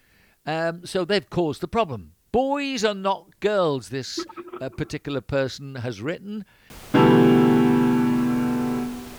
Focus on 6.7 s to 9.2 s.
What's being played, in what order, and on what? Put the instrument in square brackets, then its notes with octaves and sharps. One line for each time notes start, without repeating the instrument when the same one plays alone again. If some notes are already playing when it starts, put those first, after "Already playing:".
[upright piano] B2 D3 E3 G3 A3 A4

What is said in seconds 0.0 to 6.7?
Um, so they've caused the problem. Boys are not girls, this uh, particular person has written.